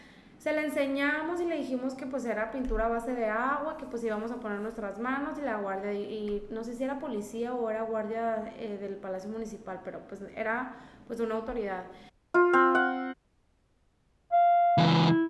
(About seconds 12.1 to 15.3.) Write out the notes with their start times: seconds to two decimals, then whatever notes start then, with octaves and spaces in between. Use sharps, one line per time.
12.34 F4
12.53 C4
12.75 F#5
14.32 F5
14.78 C#2 E3
15.07 E4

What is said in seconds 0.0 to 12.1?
Se le enseñamos y le dijimos que pues era pintura a base de agua, que pues íbamos a poner nuestras manos y la guardia, y, no sé si era policía o era guardia eh, del palacio municipal, pero pues era pues una autoridad.